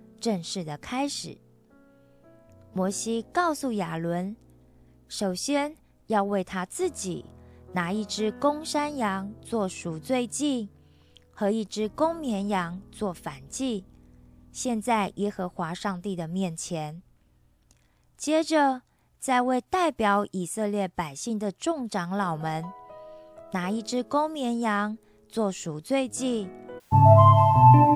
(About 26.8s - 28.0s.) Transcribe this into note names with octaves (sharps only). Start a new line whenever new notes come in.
G#2 C#3 A5
E5
C6
A5
B2
D4